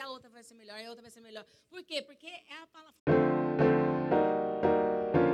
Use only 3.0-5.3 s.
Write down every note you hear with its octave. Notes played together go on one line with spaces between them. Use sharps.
D3 F3 A3 C4
D3 F3 A3 C4
G3 A#3 D#4 F#4
G3 A#3 D#4 F#4
D3 F3 A#3 C#4 F4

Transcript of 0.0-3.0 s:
E a outra vai ser melhor, e a outra vai ser melhor. Por quê? Porque é a palavra.